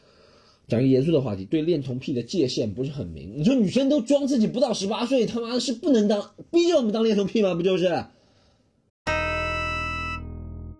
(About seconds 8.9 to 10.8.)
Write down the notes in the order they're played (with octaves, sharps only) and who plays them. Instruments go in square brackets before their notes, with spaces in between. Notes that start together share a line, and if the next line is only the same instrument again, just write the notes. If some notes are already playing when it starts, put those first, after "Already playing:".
[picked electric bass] E1 [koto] D#4 [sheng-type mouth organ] B5 E6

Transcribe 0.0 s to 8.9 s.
讲个严肃的话题，对恋童癖的界限不是很明。你说女生都装自己不到十八岁，他妈的是不能当，逼着我们当恋童癖吗？不就是？